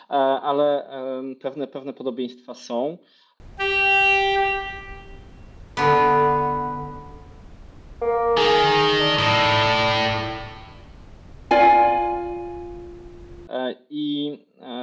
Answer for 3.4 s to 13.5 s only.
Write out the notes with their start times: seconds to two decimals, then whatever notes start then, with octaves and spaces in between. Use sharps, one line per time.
3.59 G4
5.77 D3 B3
8.02 A#3
8.37 D#3 G#4
9.00 D4
9.19 A2
11.51 F4 D5 G#5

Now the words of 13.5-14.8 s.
i